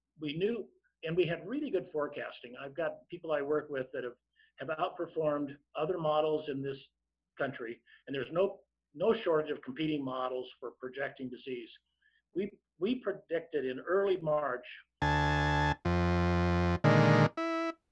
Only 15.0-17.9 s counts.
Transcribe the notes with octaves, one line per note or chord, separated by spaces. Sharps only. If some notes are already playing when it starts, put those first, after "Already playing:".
D2 G#5 A5
F2
A#2 D3 D#3 G#3
E4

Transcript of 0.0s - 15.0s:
we knew, and we had really good forecasting. I've got people I work with that have have outperformed other models in this country, and there's no no shortage of competing models for projecting disease. We we predicted in early March.